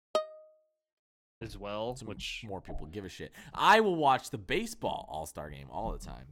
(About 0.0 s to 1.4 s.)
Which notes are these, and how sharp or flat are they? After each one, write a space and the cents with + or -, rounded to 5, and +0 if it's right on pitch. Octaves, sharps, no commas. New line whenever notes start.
D#5 +0